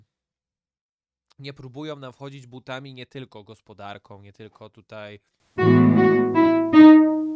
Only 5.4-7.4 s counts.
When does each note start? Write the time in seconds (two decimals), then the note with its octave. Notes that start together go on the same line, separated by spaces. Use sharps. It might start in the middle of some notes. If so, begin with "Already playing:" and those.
5.58 A2 E3 G#3 B3 F#4
5.96 F#4
6.35 E4
6.73 D#4